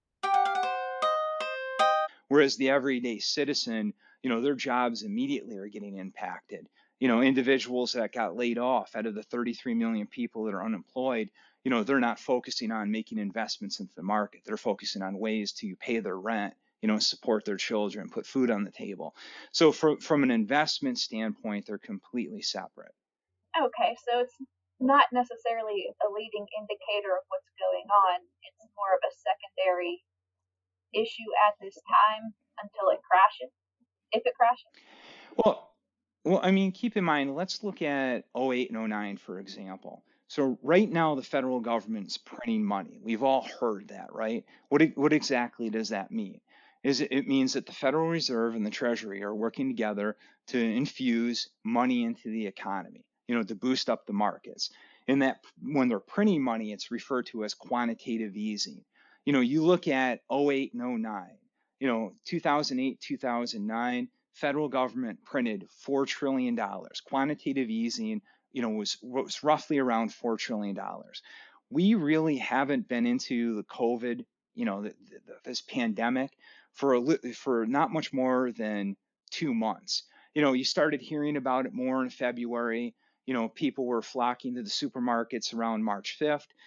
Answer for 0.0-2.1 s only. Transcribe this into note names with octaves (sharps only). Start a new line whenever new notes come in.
G4 G5
F#5
F5
F#5
C5
D#5
C5
D#5 G5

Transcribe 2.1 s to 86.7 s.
Whereas the everyday citizen, you know, their jobs immediately are getting impacted. You know, individuals that got laid off out of the 33 million people that are unemployed, you know, they're not focusing on making investments into the market. They're focusing on ways to pay their rent, you know, support their children, put food on the table. So from from an investment standpoint, they're completely separate. Okay, so it's not necessarily a leading indicator of what's going on. It's more of a secondary issue at this time until it crashes. If it crashes. Well, well, I mean, keep in mind, let's look at 08 and 09, for example. So right now, the federal government's printing money. We've all heard that, right? What what exactly does that mean? Is it, it means that the Federal Reserve and the Treasury are working together to infuse money into the economy, you know, to boost up the markets. And that when they're printing money, it's referred to as quantitative easing. You know, you look at 08 and 09, you know, 2008, 2009, federal government printed $4 trillion. Quantitative easing you know, was was roughly around four trillion dollars. We really haven't been into the COVID, you know, the, the, this pandemic for a for not much more than two months. You know, you started hearing about it more in February. You know, people were flocking to the supermarkets around March 5th,